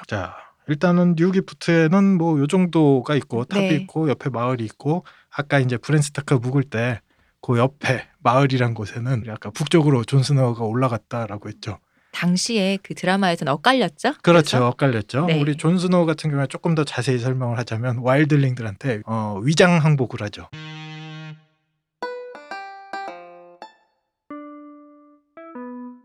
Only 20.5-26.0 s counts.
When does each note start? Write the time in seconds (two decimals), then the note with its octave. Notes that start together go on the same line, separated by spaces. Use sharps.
20.53 D#3
22.02 B4
22.35 D4
22.51 G4
22.93 G4
23.08 F3
23.62 A5
24.30 D4
25.37 E4
25.55 B3